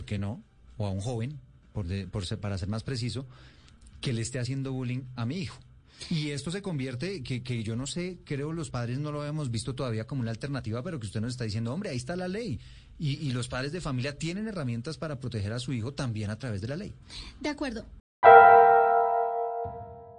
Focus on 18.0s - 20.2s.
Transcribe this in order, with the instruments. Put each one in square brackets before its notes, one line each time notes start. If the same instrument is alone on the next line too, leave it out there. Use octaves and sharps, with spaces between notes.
[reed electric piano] A#4 E5 F5 G5 B5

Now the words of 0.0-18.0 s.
qué no? O a un joven, por de- por para ser más preciso, que le esté haciendo bullying a mi hijo. Y esto se convierte, que, que yo no sé, creo los padres no lo habíamos visto todavía como una alternativa, pero que usted nos está diciendo, hombre, ahí está la ley. Y, y los padres de familia tienen herramientas para proteger a su hijo también a través de la ley. De acuerdo.